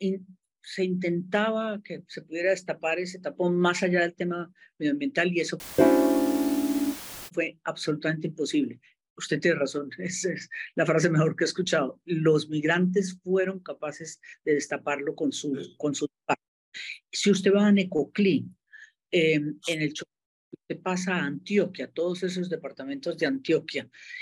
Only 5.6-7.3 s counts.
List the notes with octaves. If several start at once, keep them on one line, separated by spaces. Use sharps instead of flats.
A3 C#4 D4 E4 F#4 C5